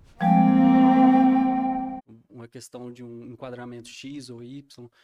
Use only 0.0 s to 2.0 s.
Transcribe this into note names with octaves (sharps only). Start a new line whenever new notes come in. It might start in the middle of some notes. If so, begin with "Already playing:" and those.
F3 G3 G#3 A#3 C4 G5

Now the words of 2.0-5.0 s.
uma questão de um enquadramento X ou Y.